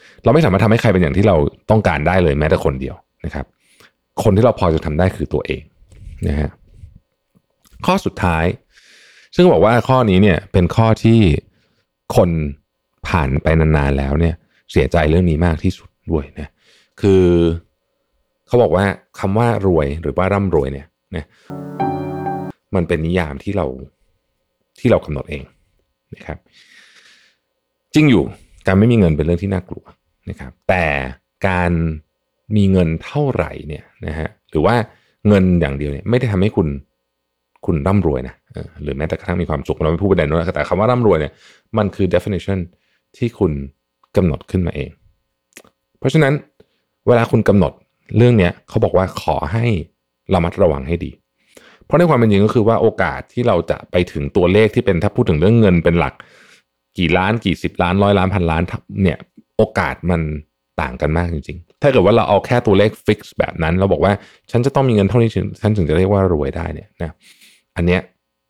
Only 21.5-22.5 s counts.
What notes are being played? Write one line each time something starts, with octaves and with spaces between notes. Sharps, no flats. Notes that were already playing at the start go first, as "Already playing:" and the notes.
Already playing: F#2 D3 F#3
F#2 D3 F#3 G5
G5